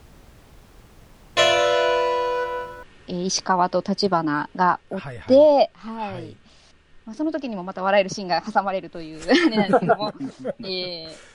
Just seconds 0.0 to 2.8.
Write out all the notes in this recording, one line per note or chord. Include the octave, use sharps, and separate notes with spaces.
F4 B4 D5 E5